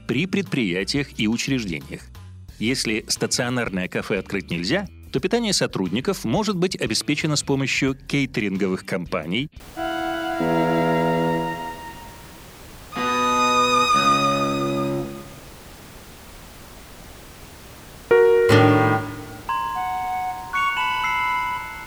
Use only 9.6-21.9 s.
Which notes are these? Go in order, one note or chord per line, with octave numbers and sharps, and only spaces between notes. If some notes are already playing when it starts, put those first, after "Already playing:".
E4 F5 F#5
E2 A#5
B2 D#6
C#2
F#4 A#4
A2 D#3 D4
A#5 C6 G#6
F#5
C#6 F#6 C#7 F7
A5 B5 E7 F#7
E6 C7